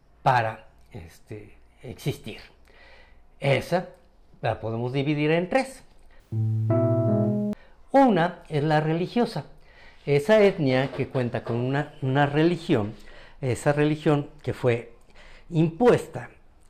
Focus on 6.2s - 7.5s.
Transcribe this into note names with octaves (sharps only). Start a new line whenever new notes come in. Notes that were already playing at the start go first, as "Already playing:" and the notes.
A2
B2 E4 E5
G#3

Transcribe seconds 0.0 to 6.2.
para este, existir. Esa la podemos dividir en tres.